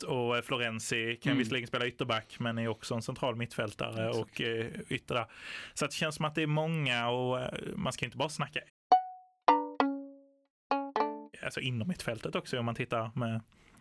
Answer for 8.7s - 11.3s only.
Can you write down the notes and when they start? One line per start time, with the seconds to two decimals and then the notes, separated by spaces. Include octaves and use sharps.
8.92 F#5
9.48 D4 B4 A#5
9.80 C#4
10.71 C#4
10.96 A3 D4